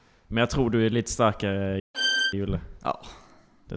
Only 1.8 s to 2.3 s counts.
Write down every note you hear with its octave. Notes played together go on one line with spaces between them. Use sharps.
G6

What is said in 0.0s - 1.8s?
Men jag tror du är lite starkare